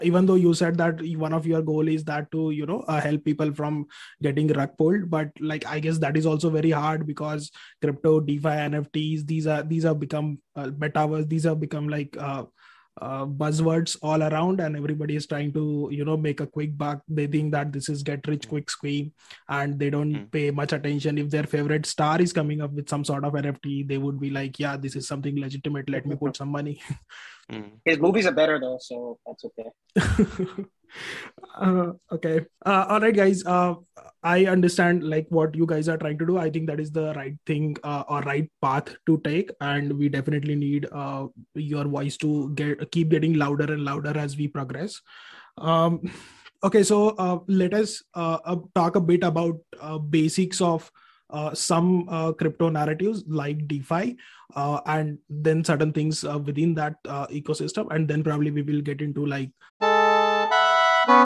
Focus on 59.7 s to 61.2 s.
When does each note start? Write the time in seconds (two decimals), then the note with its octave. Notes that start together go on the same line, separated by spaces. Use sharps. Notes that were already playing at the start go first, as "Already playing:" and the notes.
59.82 G#3 A4 A5
60.51 E5 F#5 B5
61.08 B3 C#4 B4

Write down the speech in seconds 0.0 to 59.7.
even though you said that one of your goal is that to you know uh, help people from getting rug pulled but like i guess that is also very hard because crypto defi nfts these are these have become uh, metaverse these have become like uh, uh, buzzwords all around and everybody is trying to you know make a quick buck. They think that this is get rich quick scheme and they don't mm. pay much attention. If their favorite star is coming up with some sort of nft they would be like yeah this is something legitimate. Let me put some money. Mm. his movies are better though so that's okay uh, okay. Uh, all right guys. Uh, i understand like what you guys are trying to do. I think that is the right thing uh, or right path to take. And we definitely need uh, your voice to get keep getting louder and louder as we progress. Um, okay so uh, let us talk a bit about basics of some crypto narratives like DeFi, and then certain things within that ecosystem, and then probably we will get into like